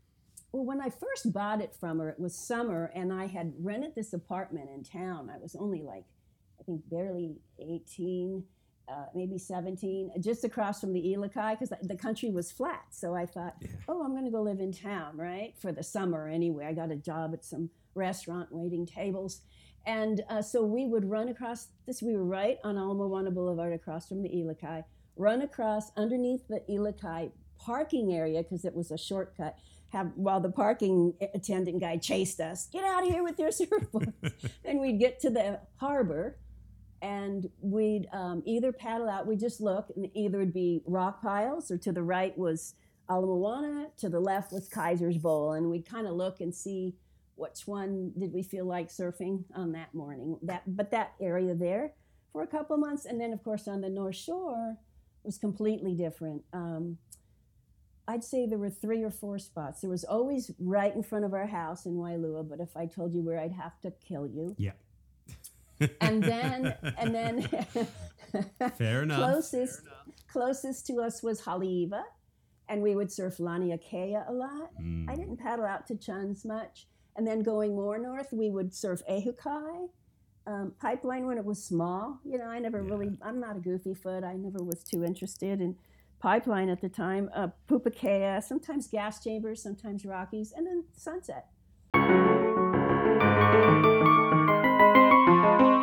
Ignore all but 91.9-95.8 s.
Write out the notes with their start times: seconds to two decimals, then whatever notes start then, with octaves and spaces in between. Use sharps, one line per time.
91.94 C#2 C#6
92.09 F#3
92.25 A3
92.41 A3
92.57 F#3
92.73 C#2
92.89 C#2
93.05 A3
93.20 G#2 D6
93.37 G#2 C#6
93.52 A3
93.63 D#3 D6
93.84 A3 D6
94.01 D#3
94.06 C#6
94.16 A3
94.32 D#3
94.48 G#3 C6
94.63 C4 B5
94.80 G#3 B5
94.95 C4 C6
95.11 C4 C#6
95.27 F3
95.43 G#3
95.59 C4